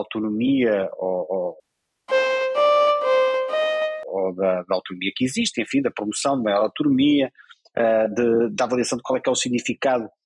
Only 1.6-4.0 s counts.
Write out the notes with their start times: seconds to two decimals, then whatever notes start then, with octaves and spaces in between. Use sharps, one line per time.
2.10 C5
2.56 D5
3.03 C5
3.50 D#5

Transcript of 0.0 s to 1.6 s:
autonomia ou, ou,